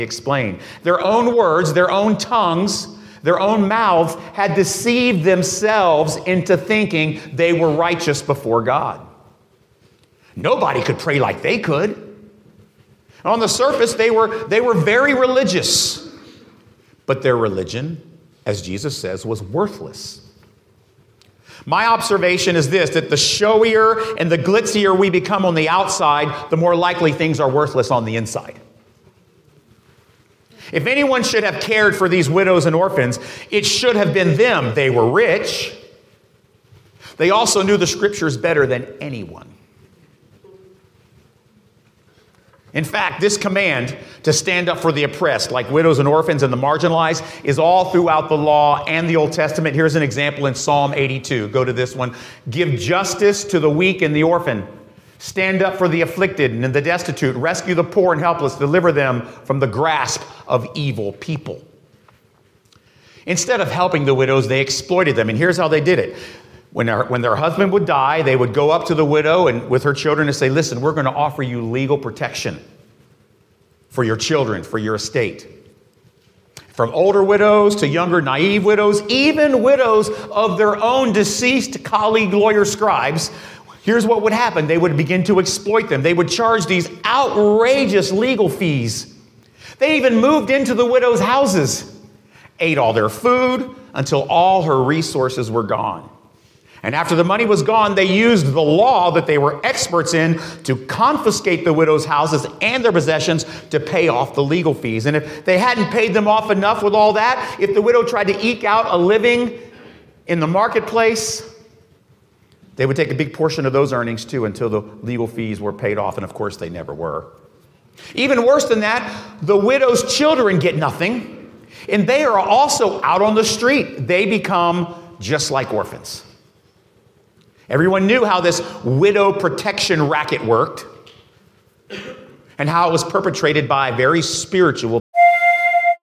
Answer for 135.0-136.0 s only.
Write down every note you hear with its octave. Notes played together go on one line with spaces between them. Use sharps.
F5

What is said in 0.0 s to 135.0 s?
explain. Their own words, their own tongues, their own mouths had deceived themselves into thinking they were righteous before God. Nobody could pray like they could. On the surface, they were, they were very religious, but their religion, as Jesus says, was worthless. My observation is this that the showier and the glitzier we become on the outside, the more likely things are worthless on the inside. If anyone should have cared for these widows and orphans, it should have been them. They were rich. They also knew the scriptures better than anyone. In fact, this command to stand up for the oppressed, like widows and orphans and the marginalized, is all throughout the law and the Old Testament. Here's an example in Psalm 82. Go to this one. Give justice to the weak and the orphan. Stand up for the afflicted and the destitute. Rescue the poor and helpless. Deliver them from the grasp of evil people. Instead of helping the widows, they exploited them. And here's how they did it. When, their, when their husband would die, they would go up to the widow and with her children and say, Listen, we're going to offer you legal protection for your children, for your estate. From older widows to younger, naive widows, even widows of their own deceased colleague lawyer scribes, here's what would happen they would begin to exploit them. They would charge these outrageous legal fees. They even moved into the widow's houses, ate all their food until all her resources were gone. And after the money was gone, they used the law that they were experts in to confiscate the widow's houses and their possessions to pay off the legal fees. And if they hadn't paid them off enough with all that, if the widow tried to eke out a living in the marketplace, they would take a big portion of those earnings too until the legal fees were paid off. And of course, they never were. Even worse than that, the widow's children get nothing. And they are also out on the street. They become just like orphans. Everyone knew how this widow protection racket worked and how it was perpetrated by very spiritual